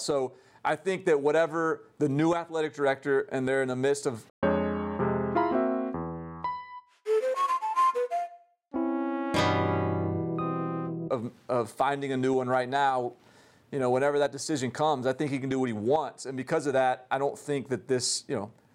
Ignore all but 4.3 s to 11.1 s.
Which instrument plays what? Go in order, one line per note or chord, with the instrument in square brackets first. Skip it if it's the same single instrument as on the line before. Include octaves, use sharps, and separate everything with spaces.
[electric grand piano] F2 G#3 D4 C#5 G6
F2 C3 G#3
E4 F4 G#4 F5 A#5 B5
A#3 C4 F#4 E5
E2
B5
[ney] A4
C5
C#6
C6
A5
C6
B4
F5
[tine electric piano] C4 E4 [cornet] C#4
[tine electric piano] G2 [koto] B2 G3 B3 [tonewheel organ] E3
[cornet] C4 [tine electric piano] D#6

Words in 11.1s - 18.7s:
of, of finding a new one right now, you know, whenever that decision comes, I think he can do what he wants. And because of that, I don't think that this, you know,